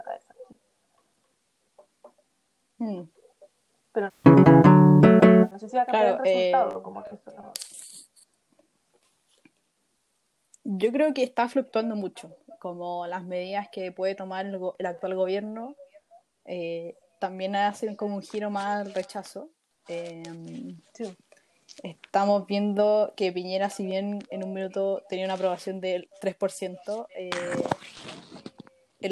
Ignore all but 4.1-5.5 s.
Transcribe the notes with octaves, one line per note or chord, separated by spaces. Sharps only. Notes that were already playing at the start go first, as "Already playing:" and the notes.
C#3 E3
F#3
C#3 E3
D3 F#3
F#3 A3
F#3 A3